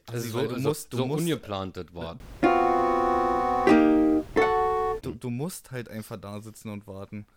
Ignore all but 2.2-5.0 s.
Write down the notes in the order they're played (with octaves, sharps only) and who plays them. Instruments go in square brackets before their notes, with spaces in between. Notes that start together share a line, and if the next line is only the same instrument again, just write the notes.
[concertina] B3 C4 F#4 [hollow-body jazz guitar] F4
[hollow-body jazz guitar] A#3 D#4 G4
[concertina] F#4 [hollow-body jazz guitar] A4 F#5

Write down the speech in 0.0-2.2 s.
Das ist assi, so, du musst, du so musst, ungeplant, das Warten.